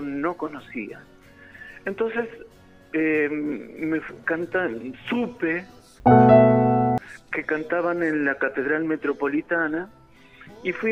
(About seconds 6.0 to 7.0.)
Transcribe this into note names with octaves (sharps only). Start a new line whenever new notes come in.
B2 A3 F#5
E5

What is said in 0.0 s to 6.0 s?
no conocía. Entonces, eh, me cantan, supe